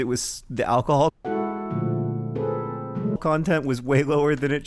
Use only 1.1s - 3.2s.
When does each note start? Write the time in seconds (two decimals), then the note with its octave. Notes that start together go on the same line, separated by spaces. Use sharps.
1.25 G#3 E4 F#4 A4 F#5
1.70 A#2 D3 F3 A3
2.35 C4 G#4 A4 B4
2.95 C3 E3 F#3 G#3 A3